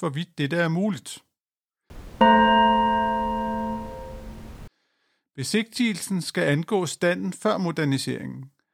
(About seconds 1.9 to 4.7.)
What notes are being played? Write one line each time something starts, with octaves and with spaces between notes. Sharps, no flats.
A3 C5 A#5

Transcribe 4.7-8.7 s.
Besigtigelsen skal angå standen før moderniseringen.